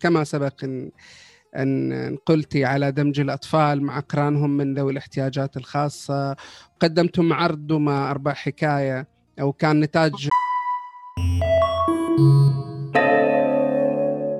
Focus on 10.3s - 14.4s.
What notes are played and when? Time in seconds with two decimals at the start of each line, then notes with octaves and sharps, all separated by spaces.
10.31 B5
11.17 F2
11.42 E5
11.62 C#6
11.88 E4
12.18 C#3
12.95 D2 C4 A4 C#5 D#5 F5 A5 A#6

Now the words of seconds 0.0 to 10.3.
كما سبق إن إن قلتي على دمج الأطفال مع أقرانهم من ذوي الاحتياجات الخاصة. قدمتم عرض دمى أربع حكاية. أو كان نتاج